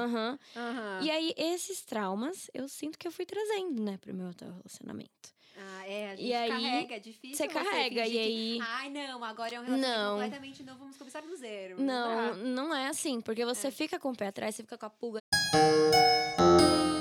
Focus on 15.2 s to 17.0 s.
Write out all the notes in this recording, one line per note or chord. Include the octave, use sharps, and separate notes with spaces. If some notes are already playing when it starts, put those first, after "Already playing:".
G#5
D#3
F#5
F2
D#4